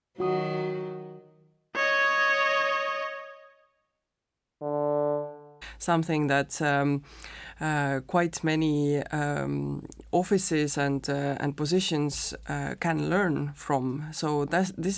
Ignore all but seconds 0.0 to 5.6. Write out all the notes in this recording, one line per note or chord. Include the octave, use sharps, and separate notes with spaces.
D#3 F#3 F4 F#4 D#6
C#5 D#5
D3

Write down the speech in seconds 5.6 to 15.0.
something that um, uh, quite many um, offices and uh, and positions uh, can learn from. So this